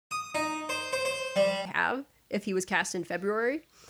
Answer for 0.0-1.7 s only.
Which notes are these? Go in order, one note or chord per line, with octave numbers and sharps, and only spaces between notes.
D#6
D#4
C5
C5
C5
G3